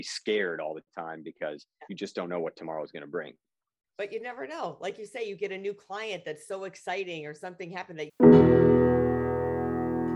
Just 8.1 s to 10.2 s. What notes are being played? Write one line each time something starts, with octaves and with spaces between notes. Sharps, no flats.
E2 B2 B3